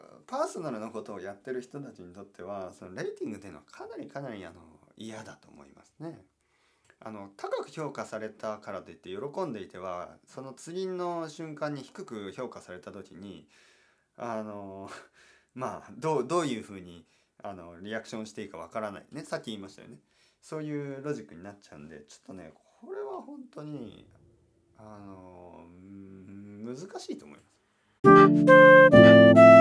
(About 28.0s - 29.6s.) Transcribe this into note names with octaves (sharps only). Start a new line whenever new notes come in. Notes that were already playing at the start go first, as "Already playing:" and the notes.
D3 F3 A3 D4 G4
C5
A2 F3 A3 C4 F4 D5
E5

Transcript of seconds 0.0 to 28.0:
パーソナルなことをやってる人たちにとってはそのレーティングっていうのはかなりかなりあの嫌だと思いますね。あの高く評価されたからといって喜んでいてはその次の瞬間に低く評価された時にあのまあどうどういうふうにあのリアクションしていいかわからないねさっき言いましたよね。そういうロジックになっちゃうんでちょっとねこれは本当にあの難しいと思います。